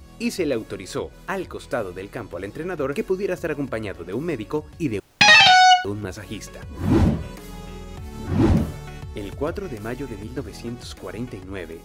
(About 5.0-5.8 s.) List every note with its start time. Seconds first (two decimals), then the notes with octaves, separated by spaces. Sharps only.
5.22 G#5
5.28 D#5
5.34 A5
5.41 G5
5.47 F#5